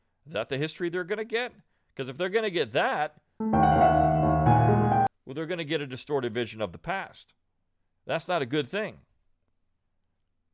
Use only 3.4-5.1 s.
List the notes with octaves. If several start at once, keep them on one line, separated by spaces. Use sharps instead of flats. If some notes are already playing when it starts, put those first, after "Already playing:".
Already playing: A3
D#2 G5
F#5
D#2 F5
E5 F#5
D#2
D#2
A#2 F#5 G#5
G#3
G5